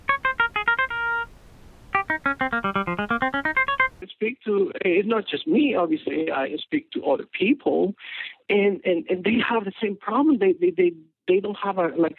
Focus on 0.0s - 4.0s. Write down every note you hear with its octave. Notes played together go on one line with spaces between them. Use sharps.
C#5
C5
A#4
G#4
A#4
C5
A#4
G4
D#4
C#4
C4
A#3
G3
G3
F3
G#3
A#3
C4
C#4
D#4
C5
C#5
C5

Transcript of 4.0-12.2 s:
speak to, it's not just me, obviously, I speak to other people, and, and, and they have the same problem. They, they, they, they don't have a, like